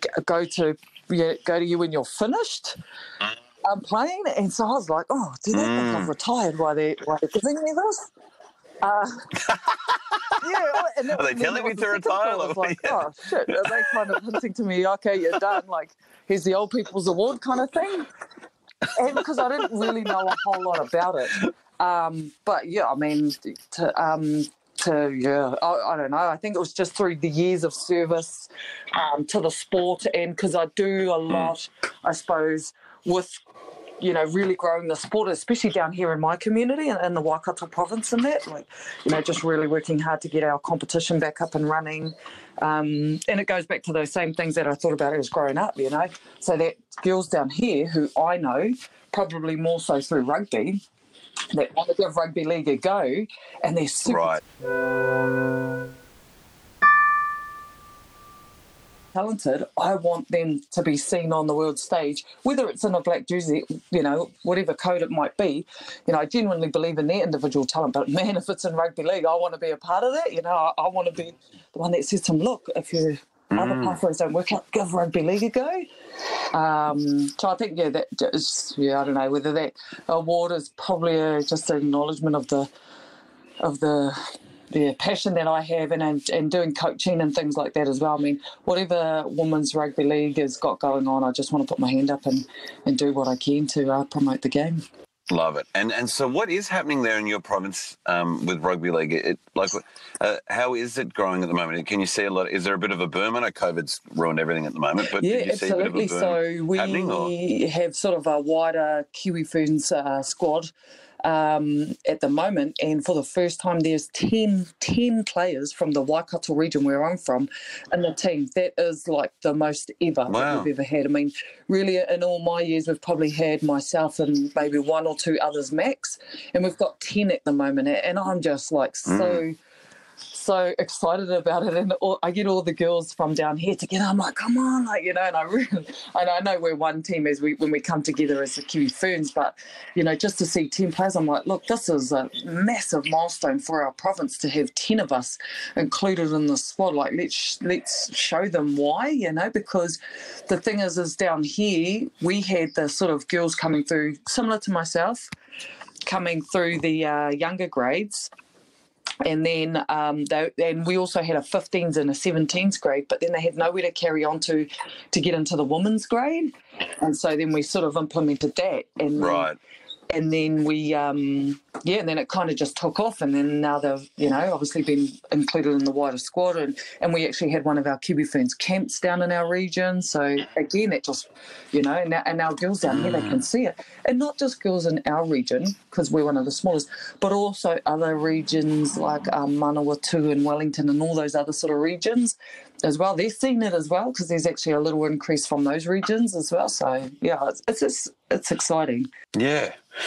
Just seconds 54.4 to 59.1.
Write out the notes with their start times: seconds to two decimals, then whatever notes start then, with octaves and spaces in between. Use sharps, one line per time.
54.62 C3 B4
56.82 D6 A6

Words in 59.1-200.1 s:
talented, I want them to be seen on the world stage, whether it's in a black jersey, you know, whatever code it might be. You know, I genuinely believe in their individual talent, but man, if it's in rugby league, I want to be a part of that. You know, I, I want to be the one that says to them, look, if your other pathways don't work out, give rugby league a go. Um, so I think, yeah, that is, yeah, I don't know whether that award is probably a, just an acknowledgement of the of the the passion that I have and, and and doing coaching and things like that as well. I mean, whatever women's rugby league has got going on, I just want to put my hand up and, and do what I can to uh, promote the game. Love it. And and so, what is happening there in your province um, with rugby league? It, like, uh, how is it growing at the moment? Can you see a lot? Is there a bit of a boom? I know COVID's ruined everything at the moment, but Yeah, did you see a bit of absolutely. So we have sort of a wider Kiwi Ferns uh, squad um, at the moment, and for the first time, there's 10, 10 players from the Waikato region where I'm from in the team. That is like the most ever Wow. that we've ever had. I mean, really, in all my years, we've probably had myself and maybe one or two others max, and we've got 10 at the moment, and I'm just like so so excited about it, and all, I get all the girls from down here together. I'm like, come on, like you know, and I really, and I know we're one team as we when we come together as the Kiwi Ferns, but you know, just to see ten players, I'm like, look, this is a massive milestone for our province to have ten of us included in the squad. Like, let's let's show them why, you know, because the thing is, is down here we had the sort of girls coming through, similar to myself, coming through the uh, younger grades and then um, they, and we also had a 15s and a 17s grade, but then they had nowhere to carry on to to get into the women's grade, and so then we sort of implemented that. And Right. And then we um yeah and then it kind of just took off and then now they've you know obviously been included in the wider squad and and we actually had one of our kiwi ferns camps down in our region so again it just you know and, our- and our girls down here they can see it. And not just girls in our region because we're one of the smallest but also other regions like um, Manawatu and Wellington and all those other sort of regions as well. They're seeing it as well because there's actually a little increase from those regions as well so yeah it's it's just, it's exciting Yeah.